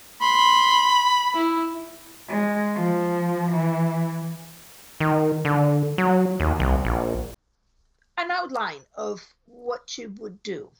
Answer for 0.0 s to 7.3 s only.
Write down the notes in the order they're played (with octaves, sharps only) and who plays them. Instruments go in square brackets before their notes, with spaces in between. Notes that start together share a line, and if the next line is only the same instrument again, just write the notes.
[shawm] B5 [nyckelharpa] C6
[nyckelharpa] E4
[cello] G#3
F3
E3
[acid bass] D#3
D3
F#3
D#2
C2
A#1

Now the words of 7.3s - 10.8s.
an outline of what you would do.